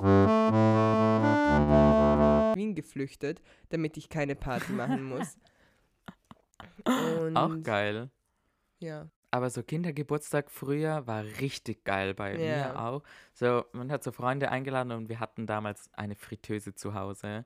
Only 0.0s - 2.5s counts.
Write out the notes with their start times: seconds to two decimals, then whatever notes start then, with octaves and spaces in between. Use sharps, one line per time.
0.01 G2
0.25 A3
0.49 A2
0.73 A3
0.98 A2
1.22 D4
1.47 D2
1.70 A3
1.95 D2
2.18 A3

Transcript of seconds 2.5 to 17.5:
Wien geflüchtet, damit ich keine Party machen muss. Und Auch geil. Ja. Aber so Kindergeburtstag früher war richtig geil bei Ja. mir auch. So, man hat so Freunde eingeladen und wir hatten damals eine Fritteuse zu Hause.